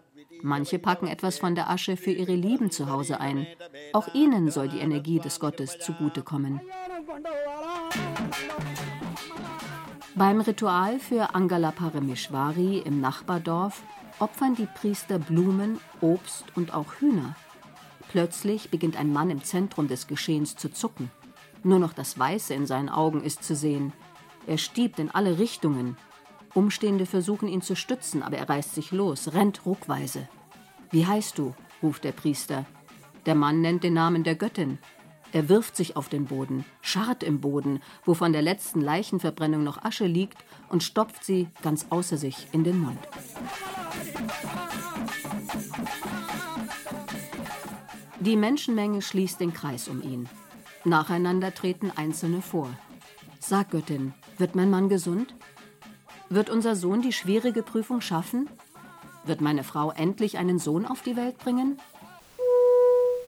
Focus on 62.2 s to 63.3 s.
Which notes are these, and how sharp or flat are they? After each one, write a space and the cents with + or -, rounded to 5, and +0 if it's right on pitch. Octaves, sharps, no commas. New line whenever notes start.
B4 -5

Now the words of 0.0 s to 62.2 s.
Manche packen etwas von der Asche für ihre Lieben zu Hause ein. Auch ihnen soll die Energie des Gottes zugutekommen. Beim Ritual für Angala Parameshwari im Nachbardorf opfern die Priester Blumen, Obst und auch Hühner. Plötzlich beginnt ein Mann im Zentrum des Geschehens zu zucken. Nur noch das Weiße in seinen Augen ist zu sehen. Er stiebt in alle Richtungen, Umstehende versuchen ihn zu stützen, aber er reißt sich los, rennt ruckweise. Wie heißt du? ruft der Priester. Der Mann nennt den Namen der Göttin. Er wirft sich auf den Boden, scharrt im Boden, wo von der letzten Leichenverbrennung noch Asche liegt, und stopft sie ganz außer sich in den Mund. Die Menschenmenge schließt den Kreis um ihn. Nacheinander treten Einzelne vor. Sag Göttin, wird mein Mann gesund? Wird unser Sohn die schwierige Prüfung schaffen? Wird meine Frau endlich einen Sohn auf die Welt bringen?